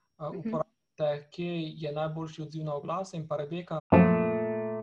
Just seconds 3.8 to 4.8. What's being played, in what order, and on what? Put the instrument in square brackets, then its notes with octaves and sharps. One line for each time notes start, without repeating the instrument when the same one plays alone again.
[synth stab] F#2 F3 [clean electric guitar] A#2 A3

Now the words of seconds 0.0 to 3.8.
Uh, uporabite, kje je najboljši odziv na oglase in pa Rebeka.